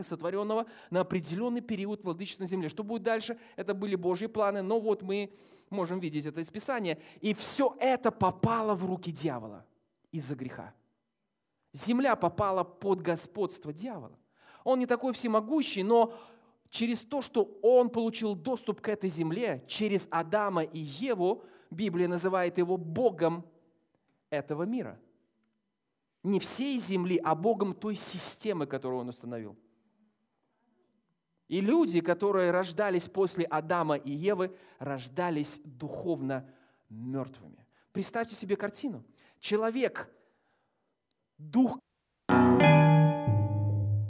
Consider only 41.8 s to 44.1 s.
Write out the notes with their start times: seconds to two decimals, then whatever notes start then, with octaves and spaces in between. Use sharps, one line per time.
42.29 F#2 B2
42.60 D#3 D4 G#5
43.27 G#2